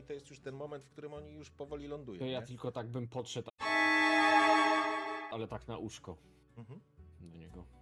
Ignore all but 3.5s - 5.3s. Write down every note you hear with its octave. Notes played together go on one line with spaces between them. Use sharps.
D#4 G#4 E5 G#5 A5 C#6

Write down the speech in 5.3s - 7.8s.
ale tak na uszko Mhm. do niego.